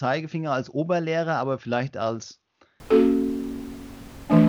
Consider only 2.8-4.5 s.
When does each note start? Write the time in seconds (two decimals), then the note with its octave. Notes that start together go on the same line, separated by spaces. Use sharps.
2.90 A#3 C#4 F#4 A4
4.30 E3 A3 D4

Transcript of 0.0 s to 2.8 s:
Zeigefinger als Oberlehrer, aber vielleicht als